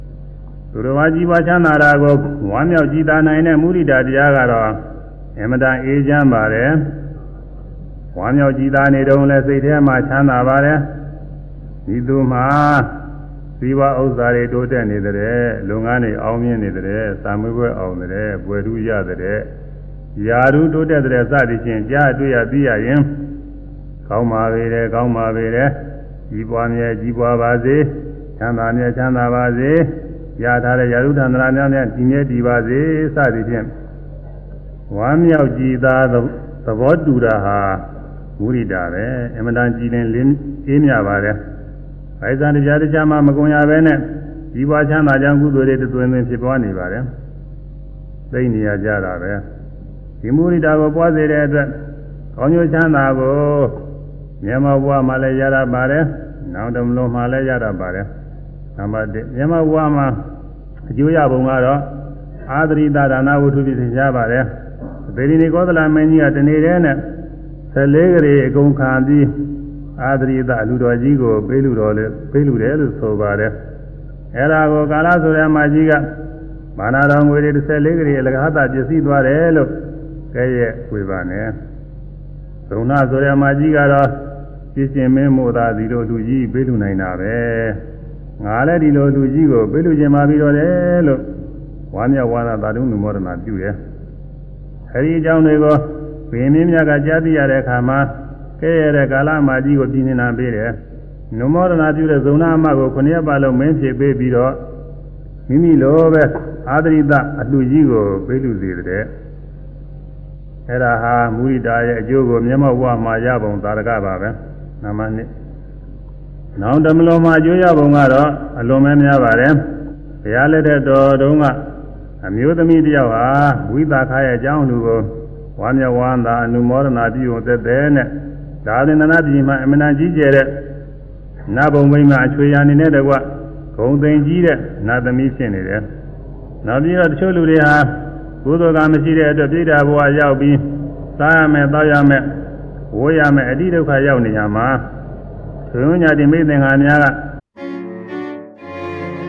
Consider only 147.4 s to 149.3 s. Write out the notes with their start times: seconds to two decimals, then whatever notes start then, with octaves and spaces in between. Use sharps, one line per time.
147.57 A2 F#3 C#4 F4
148.08 D4 F#4
148.59 F#2 D3 F3 C#4 F4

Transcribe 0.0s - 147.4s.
သူတော်ဘာကြီးပွားချမ်းသာတာကိုဝမ်းမြောက်ကြည်သာနိုင်တဲ့မူရိတာတရားကတော့အမတန်အေးချမ်းပါတယ်ဝမ်းမြောက်ကြည်သာနေတုန်းလဲစိတ်ထဲမှာချမ်းသာပါတယ်ဒီသူမှာဇီဝဥစ္စာတွေတိုးတက်နေတဲ့လုပ်ငန်းတွေအောင်မြင်နေတဲ့သာမွေးပွဲအောင်တဲ့ဘွယ်ထူးရတဲ့ယာရုတိုးတက်တဲ့စသည်ဖြင့်ကြားတွေ့ရသိရရင်ကောင်းပါပေတယ်ကောင်းပါပေတယ်ကြီးပွားမြဲကြီးပွားပါစေချမ်းသာမြဲချမ်းသာပါစေရထားတဲ့ယာရုသန္တရာများများဒီမြဲဒီပါစေစသည်ဖြင့်ဝမ်းမြောက်ကြည်သာသဘောတူတာဟာမုရိတာပဲအမတန်ကြည်လင်လင်းအေးမြပါတယ်။ဘိုင်ဇန်တရားတရားမှမကုန်ရပဲနဲ့ဒီဘွားချမ်းသာကြောင့်ကုသိုလ်တွေတွင်တွင်ဖြစ်ပွားနေပါတယ်။သိနေရကြတာပဲ။ဒီမုရိတာကိုပွားစေတဲ့အတွက်ကောင်းကျိုးချမ်းသာကိုမြန်မာဘွားမှလည်းရတာပါတယ်။နောက်တမလို့မှလည်းရတာပါတယ်။ နံပါတ်1မြန်မာဘွားမှာ အကျိုးရပုံကတော့အာသရိတဒါနဝုထုဖြစ်ရှားပါတယ်။ဗေဒိနေကောသလမင်းကြီးကတနေ့တည်းနဲ့ 14ကလေးအကုန်ခံပြီး အာသရိတလူတော်ကြီးကိုပေးလူတော်လေပေးလူတယ်လို့ဆိုပါတယ်အဲ့ဒါကိုကာလဆိုရမကြီးက မာနာတော်ငွေတွေ14ကလေးအလကားသာပစ္စည်းသွားတယ်လို့ ကဲရဲ့ဝေပါနဲ့ဒုံနာဆိုရမကြီးကတော့ပြည့်စင်မင်းမို့သာဒီလိုလူကြီးပေးလူနိုင်တာပဲငါလည်းဒီလိုလူကြီးကိုပေးလူခြင်းပါပြီးတော့တယ်လို့ဝါမျက်ဝါဒသာတုနုမောဒနာပြုတယ်အဲဒီအကြောင်းတွေကိုဘင်းမင်းများကကြားသိရတဲ့အခါမှာကဲရတဲ့ကာလမာကြီးကိုပြည်နေတာပေးတယ်နုမောဒနာပြုတဲ့ဇုံနာအမကိုခုနှစ်ရက်ပတ်လုံးမင်းဖြစ်ပေးပြီးတော့မိမိလိုပဲအာသရိတအလှကြီးကိုပေးလူစေတဲ့အဲ့ဒါဟာမူရိတာရဲ့အကျိုးကိုမျက်မှောက်ဝမှာရပုံသာရကပါပဲနမနှစ်နောင်တမလုံးမှာအကျိုးရပုံကတော့အလွန်မဲများပါတယ်ဘုရားလက်ထက်တော်တုန်းကအမျိုးသမီးတယောက်ဟာဝိသခာရဲ့အကြောင်းလူကိုဝါမျက်ဝမ်းသာအနုမောဒနာပြုုံသက်သက်နဲ့ဒါသင်္နနာပြည်မှာအမနာကြီးကျယ်တဲ့နတ်ဘုံမိမအချွေရအနေနဲ့တကွဂုံသိမ်ကြီးတဲ့နတ်သမီးဖြစ်နေတယ်။နောက်ပြီးတော့တချို့လူတွေဟာကုသိုလ်ကမရှိတဲ့အတွက်ပြိတ္တာဘဝရောက်ပြီးစားရမယ်တောက်ရမယ်ဝိုးရမယ်အတိဒုက္ခရောက်နေကြမှာသွန်ညာတိမိသင်္ဃာများက